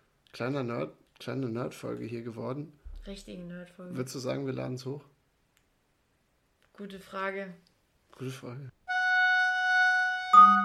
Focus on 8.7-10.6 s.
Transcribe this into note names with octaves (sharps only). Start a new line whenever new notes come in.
F#5
D#6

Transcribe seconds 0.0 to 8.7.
Kleiner Nerd, kleine Nerd-Folge hier geworden. Richtige Nerdfolge. Würdest du sagen, wir laden es hoch? Gute Frage. Gute Frage.